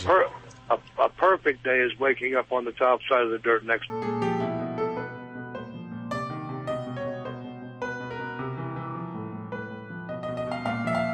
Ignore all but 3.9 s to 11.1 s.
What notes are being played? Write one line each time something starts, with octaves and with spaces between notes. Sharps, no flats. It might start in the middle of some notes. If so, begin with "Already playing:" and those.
Already playing: A#2 A4
A#2 G#4
F3 G4
B2 E4
B2
B2 A4
B2 B4
B2
B2
A#2 C5
F3
A#2
C3 D5
D#3
C3
B2 D#5
B2
C#5
B2
B2 C5
B2
B2
B2 B4
B2
A#4
B2
C3
E3
E3
F3
A2
A2
A2 B4
A2
F3
B2 D#5
B2 D#5
D#5
B2 F5
A#2 F5
F3 E5
F5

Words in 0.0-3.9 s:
Per- a, a perfect day is waking up on the top side of the dirt next